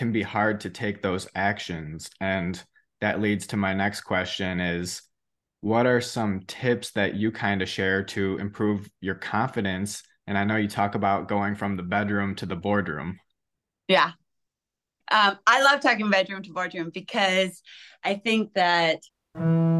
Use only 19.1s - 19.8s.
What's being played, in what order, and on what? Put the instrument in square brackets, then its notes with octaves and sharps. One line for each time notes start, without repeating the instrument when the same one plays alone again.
[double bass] E3